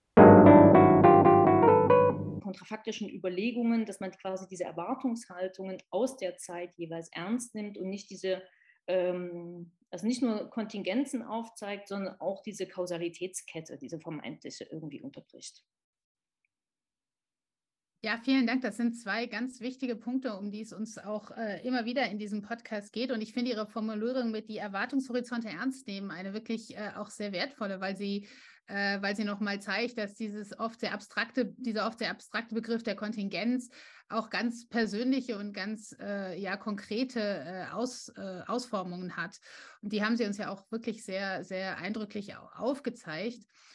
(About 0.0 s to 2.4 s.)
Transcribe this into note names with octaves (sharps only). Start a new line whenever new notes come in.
G#1 G2 D#3 F#3 G#3 A#3
D4 E4
E4 F#4
F4 G4
F4 G4
E4 F#4
A#4
A4 B4
B4 C#5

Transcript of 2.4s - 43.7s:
kontrafaktischen Überlegungen, dass man quasi diese Erwartungshaltungen aus der Zeit jeweils ernst nimmt und nicht diese ähm, also nicht nur Kontingenzen aufzeigt, sondern auch diese Kausalitätskette, diese vermeintliche irgendwie unterbricht. Ja, vielen Dank. Das sind zwei ganz wichtige Punkte, um die es uns auch äh, immer wieder in diesem Podcast geht. Und ich finde Ihre Formulierung mit die Erwartungshorizonte ernst nehmen eine wirklich äh, auch sehr wertvolle, weil sie, äh, weil sie nochmal zeigt, dass dieses oft sehr abstrakte, dieser oft sehr abstrakte Begriff der Kontingenz auch ganz persönliche und ganz äh, ja konkrete äh, Aus, äh, Ausformungen hat. Und die haben Sie uns ja auch wirklich sehr, sehr eindrücklich aufgezeigt.